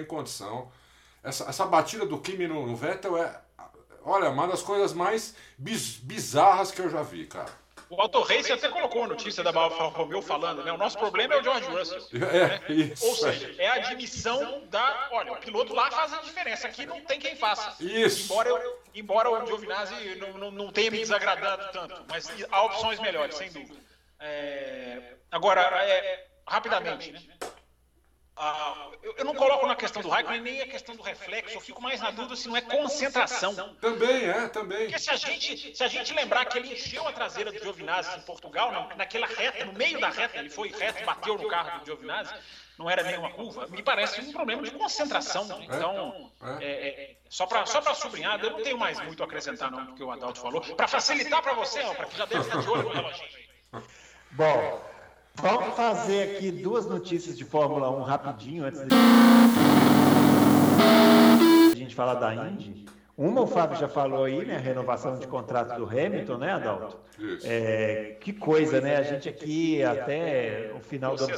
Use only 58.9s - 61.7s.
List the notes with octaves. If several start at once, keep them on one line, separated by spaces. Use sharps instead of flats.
A#3 C4
G#2 B2 D3
A#3 D#4 G#4 E5
E4